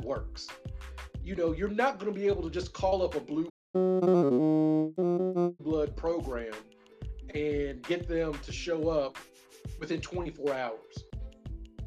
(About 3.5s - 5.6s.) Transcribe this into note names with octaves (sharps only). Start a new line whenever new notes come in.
F#3
F3
F#3
F3
C#3
B2
D#3
F#3
F3
F#3
F3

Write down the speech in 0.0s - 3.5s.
works. You know, you're not going to be able to just call up a blue